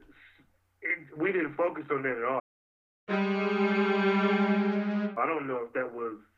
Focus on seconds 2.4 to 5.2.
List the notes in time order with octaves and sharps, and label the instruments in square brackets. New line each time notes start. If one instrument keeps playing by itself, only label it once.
[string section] G3 [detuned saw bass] G#3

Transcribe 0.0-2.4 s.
It, we didn't focus on that at all.